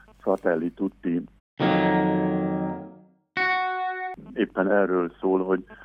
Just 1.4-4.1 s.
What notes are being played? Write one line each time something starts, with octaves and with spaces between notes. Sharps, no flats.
F2 D#3 F#3 A#3
F#4